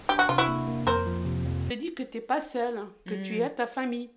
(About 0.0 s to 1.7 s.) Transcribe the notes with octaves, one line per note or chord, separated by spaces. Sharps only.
D4 G4
F#4
C3 F4
E4 F#4
A#3
A#3
F2 A#4 C5
F3
C3
F2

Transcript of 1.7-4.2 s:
dis que tu n'es pas seul, que tu as ta famille.